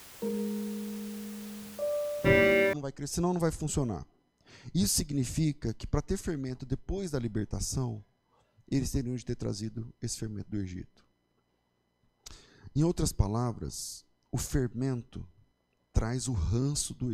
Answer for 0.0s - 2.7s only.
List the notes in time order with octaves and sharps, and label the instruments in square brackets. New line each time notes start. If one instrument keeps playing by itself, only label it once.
[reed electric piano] G#3 A#4
D5
[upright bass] G#2 D#4 [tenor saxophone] G3 [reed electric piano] A#3 E4 C#5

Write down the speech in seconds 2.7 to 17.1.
não vai crescer, senão não vai funcionar. Isso significa que para ter fermento depois da libertação, eles teriam de ter trazido esse fermento do Egito. Em outras palavras, o fermento traz o ranço do